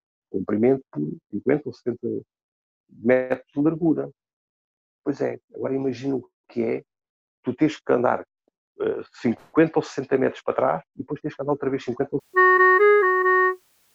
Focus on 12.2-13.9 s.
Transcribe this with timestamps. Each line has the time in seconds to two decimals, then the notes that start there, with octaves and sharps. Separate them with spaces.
12.36 F#4
12.59 F#4
12.79 G#4
13.02 F#4
13.23 F#4